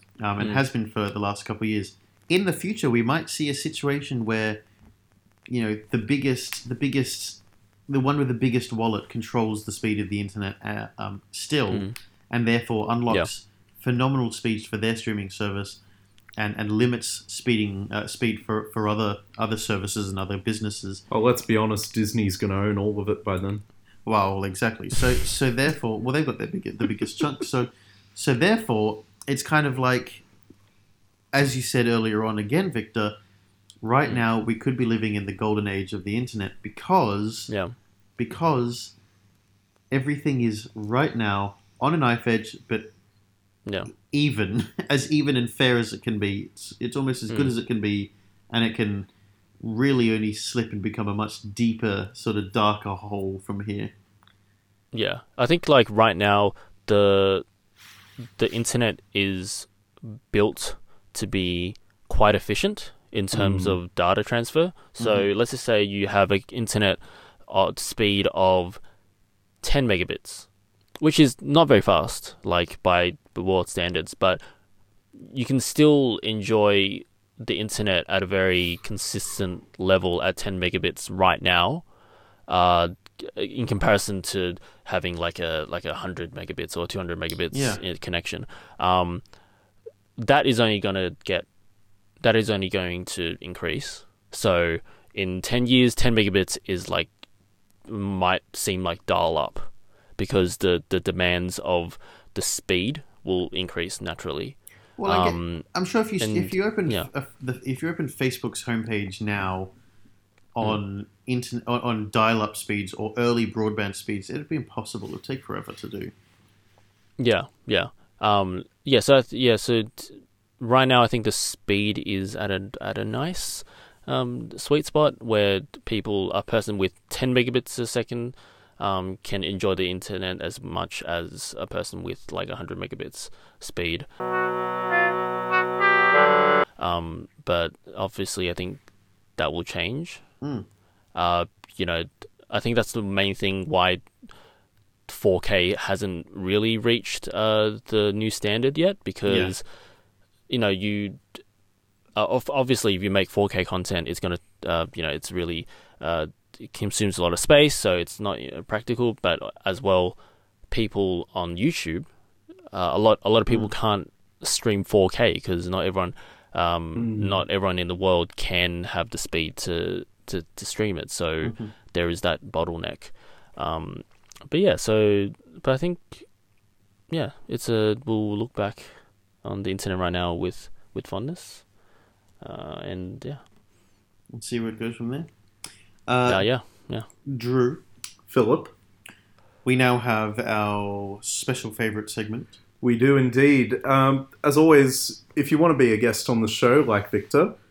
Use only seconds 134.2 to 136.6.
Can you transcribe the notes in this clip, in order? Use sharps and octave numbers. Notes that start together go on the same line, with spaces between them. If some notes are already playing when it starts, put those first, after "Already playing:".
Already playing: B2 F#3
F#4
F4
F#4
G4
G2 D3 F#3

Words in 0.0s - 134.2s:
um, and Mm. has been for the last couple of years. In the future, we might see a situation where, you know, the biggest the biggest the one with the biggest wallet controls the speed of the internet uh, um, still, Mm. and therefore unlocks phenomenal speeds for their streaming service. And, and limits speeding uh, speed for, for other other services and other businesses. Well, let's be honest. Disney's going to own all of it by then. Well, exactly. So, so therefore, well, they've got their big, the biggest chunk. So, so therefore, it's kind of like, as you said earlier on, again, Victor. Right now, we could be living in the golden age of the internet because Yeah, because everything is right now on a knife edge, but yeah, even as even and fair as it can be. It's, it's almost as good Mm. as it can be, and it can really only slip and become a much deeper, sort of darker hole from here. yeah. I think like right now the the internet is built to be quite efficient in terms of data transfer. So let's just say you have an internet speed of 10 megabits, which is not very fast, like by the world standards, but you can still enjoy the internet at a very consistent level at 10 megabits right now. Uh, in comparison to having like a like a hundred megabits or two hundred megabits Yeah. connection, um, that is only going to get that is only going to increase. So in ten years, ten megabits is like might seem like dial up because the the demands of the speed will increase naturally. Well, I get- Um, I'm sure if you and- if you open yeah. if you open Facebook's homepage now on internet on, on dial-up speeds or early broadband speeds, it'd be impossible. It'd take forever to do. Yeah, yeah, um, yeah. So yeah, so t- right now I think the speed is at a at a nice um, sweet spot where people, a person with ten megabits a second, um, can enjoy the internet as much as a person with like hundred megabits speed.